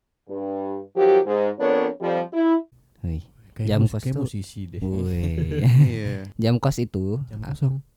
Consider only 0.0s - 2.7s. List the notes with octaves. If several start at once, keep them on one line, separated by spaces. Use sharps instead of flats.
G2
D#3 F3 F#3 G4
G#2
F2 B3 D4 A#4 C#5
F2 F3 G3
E4